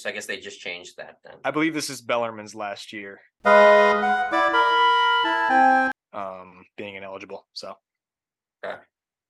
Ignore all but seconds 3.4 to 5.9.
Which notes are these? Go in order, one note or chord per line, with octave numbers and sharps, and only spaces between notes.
G#3 B4 D#5 F5
F#5
E4 D5 D6
A#4 B5
E4 A5
C4 G5 G#5